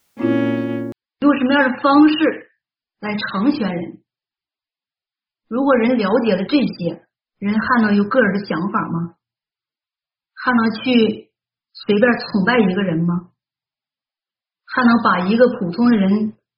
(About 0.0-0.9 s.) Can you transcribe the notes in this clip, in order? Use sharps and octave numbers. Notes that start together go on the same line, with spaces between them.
A#2 C4 C#4 E4 F4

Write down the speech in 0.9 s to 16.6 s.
用什么样的方式。来成全人。如果人了解了这些，人还能有个人的想法吗？还能去随便崇拜一个人吗？还能把一个普通的人